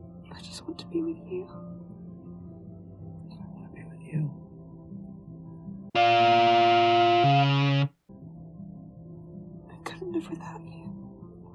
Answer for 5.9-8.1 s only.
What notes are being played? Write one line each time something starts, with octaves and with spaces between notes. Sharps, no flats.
F4 D5 F5
C#3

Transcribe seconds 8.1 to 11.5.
I couldn't live without you,